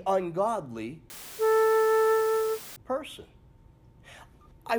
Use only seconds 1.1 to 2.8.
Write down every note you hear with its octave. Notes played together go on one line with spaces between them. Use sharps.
A4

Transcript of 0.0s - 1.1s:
ungodly